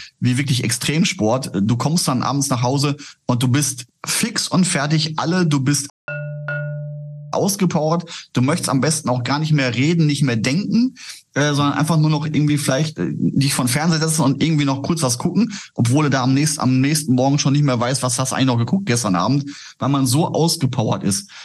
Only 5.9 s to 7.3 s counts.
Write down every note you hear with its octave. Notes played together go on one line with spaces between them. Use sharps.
D3
D3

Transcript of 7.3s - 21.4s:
ausgepowert, du möchtest am besten auch gar nicht mehr reden, nicht mehr denken, äh, sondern einfach nur noch irgendwie vielleicht äh, dich von Fernseher setzen und irgendwie noch kurz was gucken, obwohl du da am nächsten, am nächsten Morgen schon nicht mehr weißt, was hast du eigentlich noch geguckt gestern Abend, weil man so ausgepowert ist.